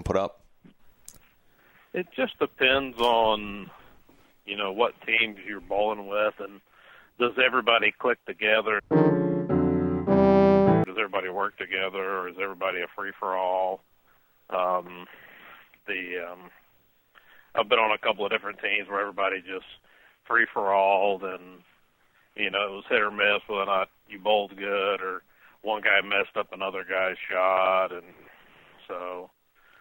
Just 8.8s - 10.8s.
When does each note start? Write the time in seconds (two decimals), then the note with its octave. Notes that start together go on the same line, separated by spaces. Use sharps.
8.91 D3 D#3 F3 G#3 C#4
9.49 F2 D3 F#3
10.07 E2 C3 E3 G3
10.66 A2 E3 A3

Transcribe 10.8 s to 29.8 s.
Does everybody work together, or is everybody a free for all? Um, the um, I've been on a couple of different teams where everybody just free for all, and you know it was hit or miss whether or not you bowled good, or one guy messed up another guy's shot, and so